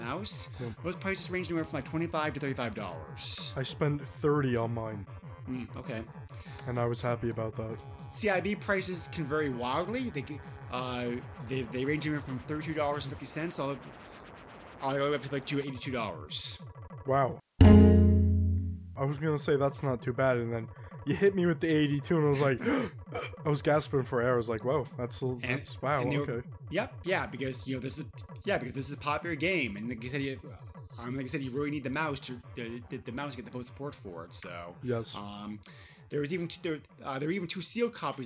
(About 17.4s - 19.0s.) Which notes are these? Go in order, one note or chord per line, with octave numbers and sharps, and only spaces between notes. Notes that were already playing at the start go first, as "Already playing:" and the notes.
F2 G#3